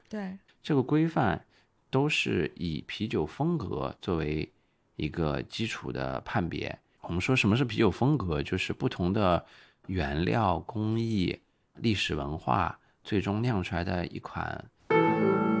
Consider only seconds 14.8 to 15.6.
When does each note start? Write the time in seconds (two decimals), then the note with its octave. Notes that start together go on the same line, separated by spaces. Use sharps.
14.90 E3 A4
15.06 A2
15.22 G3
15.38 A2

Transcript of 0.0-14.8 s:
对，这个规范都是以啤酒风格作为一个基础的判别。我们说什么是啤酒风格，就是不同的原料、工艺、历史文化，最终酿出来的一款